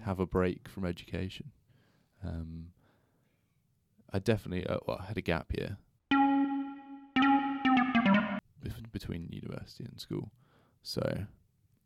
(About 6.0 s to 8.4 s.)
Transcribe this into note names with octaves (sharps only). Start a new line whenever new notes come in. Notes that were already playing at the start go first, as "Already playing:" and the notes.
C#4
C4
C#4
C4
B3
A#3
G3
G#3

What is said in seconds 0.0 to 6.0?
have a break from education. Um, I definitely uh, well, I had a gap year